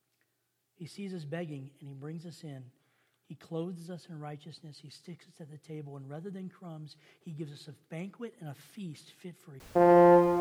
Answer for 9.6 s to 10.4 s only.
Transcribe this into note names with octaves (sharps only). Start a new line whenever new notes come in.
F3